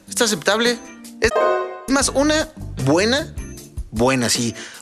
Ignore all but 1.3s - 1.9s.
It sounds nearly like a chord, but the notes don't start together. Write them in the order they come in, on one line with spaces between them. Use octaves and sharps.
D#5 C5 F#4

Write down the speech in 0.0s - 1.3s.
está aceptable. Es